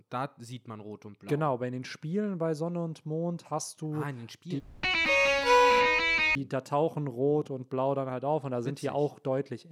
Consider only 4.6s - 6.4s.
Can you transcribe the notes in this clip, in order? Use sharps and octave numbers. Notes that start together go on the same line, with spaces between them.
F#4
E4
D#4 C#5
C#4
B4
E4
D#4
E4
D#4